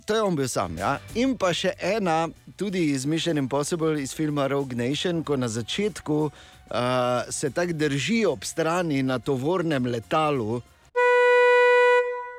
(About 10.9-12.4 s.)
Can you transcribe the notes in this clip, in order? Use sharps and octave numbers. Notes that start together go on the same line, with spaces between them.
B4